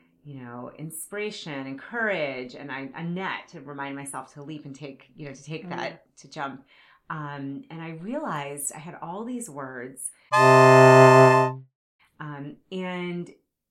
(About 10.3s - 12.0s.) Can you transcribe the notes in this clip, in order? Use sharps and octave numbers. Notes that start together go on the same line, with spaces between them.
C3 D#5 A5 C6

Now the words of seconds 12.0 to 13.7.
um, and